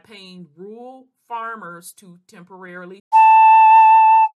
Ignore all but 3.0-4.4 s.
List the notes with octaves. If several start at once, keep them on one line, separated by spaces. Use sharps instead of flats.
A5